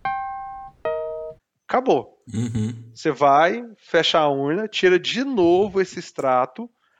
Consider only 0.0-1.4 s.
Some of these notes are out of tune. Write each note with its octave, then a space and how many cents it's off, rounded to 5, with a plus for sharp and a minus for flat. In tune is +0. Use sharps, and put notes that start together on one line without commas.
G5 +0 C6 +40
A#4 +5 D#5 +25